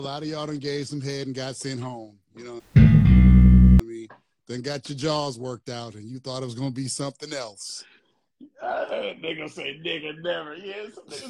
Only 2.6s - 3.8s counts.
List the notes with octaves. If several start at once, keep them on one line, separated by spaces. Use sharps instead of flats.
G1 A2 D#3 E3
B1 G2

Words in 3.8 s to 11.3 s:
I mean? Then got your jaws worked out and you thought it was gonna be something else. Uh, they gonna say nigga never. Yeah, some niggas